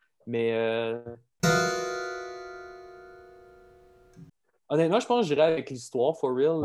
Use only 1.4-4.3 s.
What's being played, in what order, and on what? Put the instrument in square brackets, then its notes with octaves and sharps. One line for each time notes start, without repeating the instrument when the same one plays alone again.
[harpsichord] F4 F#4 A#4 B4 D#5 E5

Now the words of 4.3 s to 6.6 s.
honnêtement, je pense que j'irais avec l'histoire, for real.